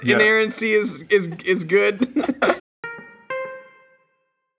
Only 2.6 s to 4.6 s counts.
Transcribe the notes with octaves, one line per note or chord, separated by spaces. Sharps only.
A#4
C5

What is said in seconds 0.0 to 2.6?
yeah. Inerrancy is is is good.